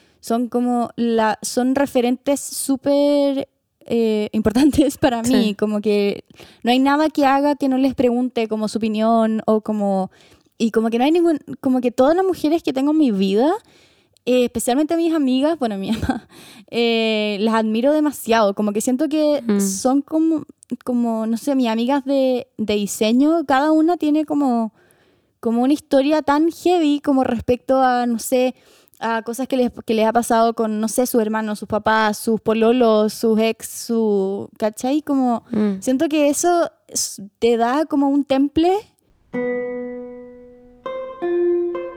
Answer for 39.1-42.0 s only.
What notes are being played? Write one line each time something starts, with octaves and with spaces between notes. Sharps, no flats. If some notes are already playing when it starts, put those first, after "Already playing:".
B3
C5
F4
C5